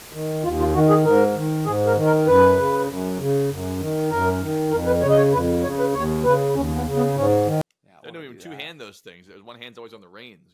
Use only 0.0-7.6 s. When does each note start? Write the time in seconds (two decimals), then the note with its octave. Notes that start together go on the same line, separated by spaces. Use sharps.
0.13 D#3
0.43 D#2 F4
0.59 F4
0.74 D#3 F#4
0.89 G#4
1.04 G#2 A#4
1.35 D#3
1.66 G#2 G#4
1.87 A#4
1.97 D#3
2.06 A#4
2.27 F#2 B4
2.58 C#3
2.88 F#2
3.19 C#3
3.50 F#2
3.79 D#3
4.11 F#2 A#4
4.42 D#3
4.71 F2 A#4
4.86 B4
5.02 C#3 C#5
5.10 D#5
5.18 C#5
5.33 F2 B4
5.63 C#3 C#5
5.79 B4
5.94 D#2 C#5
6.24 C#3 B4
6.55 D#2 C#4
6.76 B3
6.85 C#3
6.96 B3
7.17 G#2 C#4
7.46 D#3